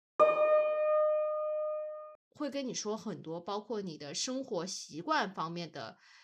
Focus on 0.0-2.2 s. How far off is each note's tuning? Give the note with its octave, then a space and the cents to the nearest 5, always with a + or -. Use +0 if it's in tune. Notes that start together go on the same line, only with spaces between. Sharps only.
D#5 -30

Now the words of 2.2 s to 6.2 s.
会跟你说很多，包括你的生活习惯方面的